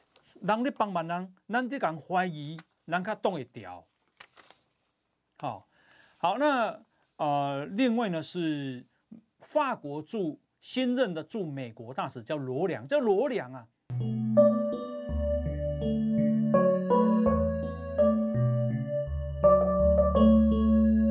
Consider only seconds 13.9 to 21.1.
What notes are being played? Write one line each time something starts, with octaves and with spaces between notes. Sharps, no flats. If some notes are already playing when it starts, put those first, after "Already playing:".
Already playing: B2 B3
A3
B3 D5
B3
D2
D3
A3
D3
F#3 C#5
A3 B4
E2 C#5
B3
A3 D5
B2
C#3
D2
F#3 D5
D5
D2
D5
A3 C#5
A3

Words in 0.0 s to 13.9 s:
人咧帮忙人，咱得敢怀疑，人较动会掉。好，好，那呃，另外呢是法国驻新任的驻美国大使叫罗良，这罗良啊，